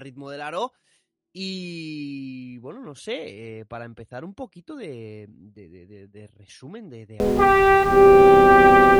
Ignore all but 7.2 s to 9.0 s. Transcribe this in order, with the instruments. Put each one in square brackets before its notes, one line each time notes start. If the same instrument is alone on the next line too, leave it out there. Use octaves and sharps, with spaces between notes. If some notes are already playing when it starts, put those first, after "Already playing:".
Already playing: [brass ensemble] B2 G#3 B3
G4
E2 B2 G3 C4 G4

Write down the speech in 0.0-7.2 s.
ritmo del aro. Y bueno, no sé, eh, para empezar un poquito de, de, de, de resumen, de,